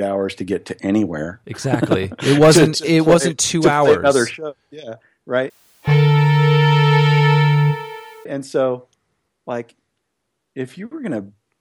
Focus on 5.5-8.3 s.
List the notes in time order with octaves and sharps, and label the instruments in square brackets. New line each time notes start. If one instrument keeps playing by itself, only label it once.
[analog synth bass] D3 [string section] A4 A#4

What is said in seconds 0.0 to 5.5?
hours to get to anywhere. Exactly. It wasn't. To- to it play- wasn't two hours. Another show, yeah, right.